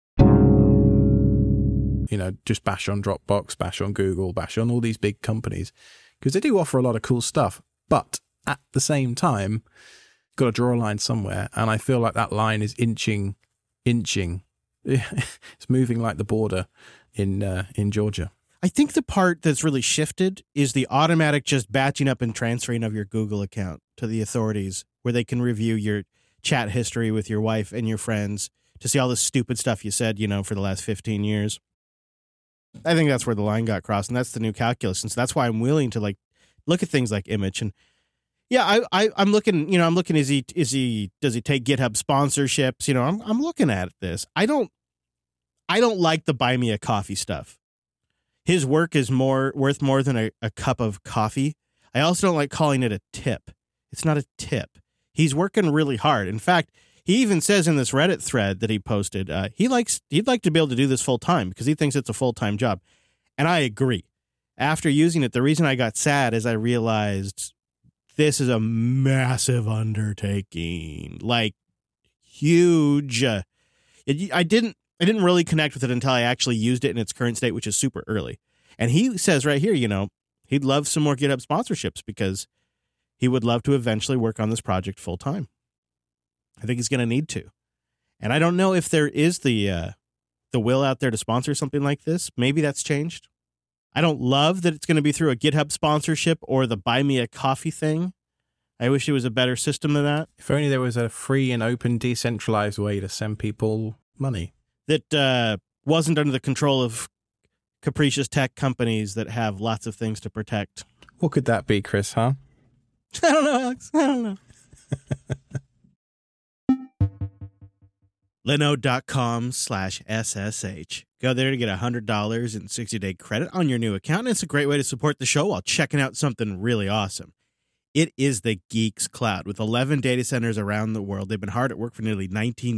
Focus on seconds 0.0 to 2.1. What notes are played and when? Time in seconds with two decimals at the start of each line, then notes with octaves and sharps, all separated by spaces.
0.19 C2 G#2 C#3 F#3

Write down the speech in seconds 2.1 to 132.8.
You know, just bash on Dropbox, bash on Google, bash on all these big companies because they do offer a lot of cool stuff. But at the same time, got to draw a line somewhere. And I feel like that line is inching, inching. it's moving like the border in uh, in Georgia. I think the part that's really shifted is the automatic just batching up and transferring of your Google account to the authorities where they can review your chat history with your wife and your friends to see all the stupid stuff you said, you know, for the last 15 years. I think that's where the line got crossed, and that's the new calculus. And so that's why I'm willing to like look at things like Immich and yeah, I, I I'm looking, you know, I'm looking is he is he does he take GitHub sponsorships? You know, I'm I'm looking at this. I don't I don't like the buy me a coffee stuff. His work is more worth more than a, a cup of coffee. I also don't like calling it a tip. It's not a tip. He's working really hard. In fact, he even says in this Reddit thread that he posted, uh, he likes he'd like to be able to do this full time because he thinks it's a full time job, and I agree. After using it, the reason I got sad is I realized this is a massive undertaking, like huge. Uh, it, I didn't I didn't really connect with it until I actually used it in its current state, which is super early. And he says right here, you know, he'd love some more GitHub sponsorships because he would love to eventually work on this project full time. I think he's going to need to. And I don't know if there is the uh, the will out there to sponsor something like this. Maybe that's changed. I don't love that it's going to be through a GitHub sponsorship or the buy me a coffee thing. I wish it was a better system than that. If only there was a free and open decentralized way to send people money that uh, wasn't under the control of capricious tech companies that have lots of things to protect. What could that be, Chris, huh? I don't know, Alex. I don't know. Linode.com slash SSH. Go there to get $100 in 60 day credit on your new account. And it's a great way to support the show while checking out something really awesome. It is the Geeks Cloud. With 11 data centers around the world, they've been hard at work for nearly 19